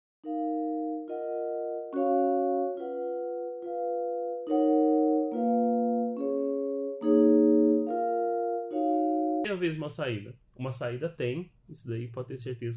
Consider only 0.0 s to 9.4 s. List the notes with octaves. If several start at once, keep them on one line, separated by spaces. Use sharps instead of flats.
D#4 A#4 F5
F4 A#4 D#5 F#5
C#4 F#4 C#5 F5
F4 B4 F#5
F4 B4 F5
D#4 A#4 C#5 F#5
A#3 F4 B4 F5
C#4 G#4 C#5
A#3 D#4 G#4 C#5
F4 A#4 F5
D#4 F#4 C#5 F5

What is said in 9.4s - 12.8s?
às vezes uma saída. Uma saída tem, isso daí pode ter certeza